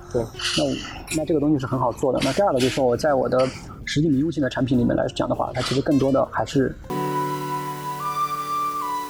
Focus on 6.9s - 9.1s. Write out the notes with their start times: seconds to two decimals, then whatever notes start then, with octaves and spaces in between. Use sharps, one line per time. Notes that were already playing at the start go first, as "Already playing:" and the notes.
Already playing: D3 F#3 B3 F#4 B5
8.00 D6
8.38 D6
8.77 D6
8.81 B5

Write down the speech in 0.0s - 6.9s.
对。那那这个东西是很好做的。那第二个就是说，我在我的实际民用性的产品里面来讲的话，它其实更多的还是